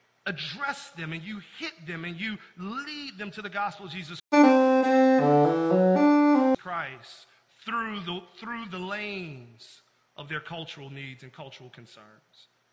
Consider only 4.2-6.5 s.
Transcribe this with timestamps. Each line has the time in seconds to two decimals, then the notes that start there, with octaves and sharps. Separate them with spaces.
4.33 D4
4.43 C4
4.83 C4
5.20 D3
5.46 E3
5.71 F#3
5.96 D4
6.35 C4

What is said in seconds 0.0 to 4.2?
address them and you hit them and you lead them to the gospel of Jesus